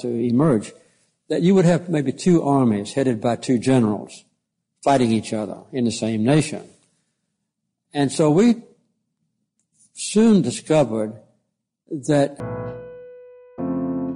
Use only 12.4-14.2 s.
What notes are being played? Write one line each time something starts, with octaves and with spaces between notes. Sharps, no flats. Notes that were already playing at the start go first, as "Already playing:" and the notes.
Already playing: B1 A2 E3 B4
F2 C#3 F3 A3 C4